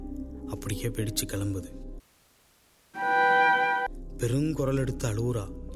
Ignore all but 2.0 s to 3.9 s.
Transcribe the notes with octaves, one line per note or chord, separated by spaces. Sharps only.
B4 G5